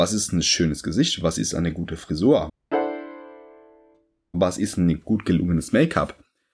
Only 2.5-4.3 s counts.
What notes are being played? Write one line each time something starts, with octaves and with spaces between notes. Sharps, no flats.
D4 E4 A4 C5 F#5